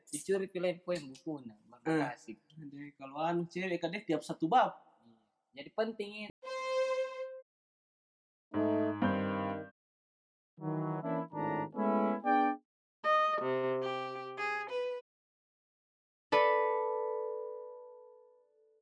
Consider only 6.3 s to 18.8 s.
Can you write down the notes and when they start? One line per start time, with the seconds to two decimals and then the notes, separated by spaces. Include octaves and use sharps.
6.45 C5
8.54 G#2 A3 D#4
9.02 G2 D#3 C4 G6
10.59 D#3 E3 F#3
11.02 E3 A#3 C#4 D4 E4
11.33 G#1 A2 D#3 D4 A#5
11.75 G#3 A3 B3 C#4 E4
12.23 B3 D4 G#4 D5 G5
13.04 D#5
13.41 C3
13.81 G4
14.36 G#4
14.69 B4
16.32 A4 B4 D5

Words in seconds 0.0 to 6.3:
Dicuri pilih poin bukunya baru Hmm. kasih. Deh, kalau anu cewek kadeh tiap satu bab. Iya. Jadi penting itu.